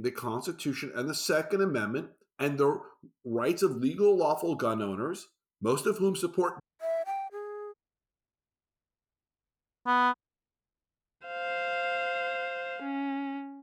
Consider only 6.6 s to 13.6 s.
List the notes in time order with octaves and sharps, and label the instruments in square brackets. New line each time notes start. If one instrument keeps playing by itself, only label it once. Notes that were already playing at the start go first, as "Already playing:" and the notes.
[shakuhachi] E5
G5
G#4
[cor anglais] B3
[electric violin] C5 F5
C#4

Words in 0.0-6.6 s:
the Constitution and the Second Amendment and the rights of legal, lawful gun owners, most of whom support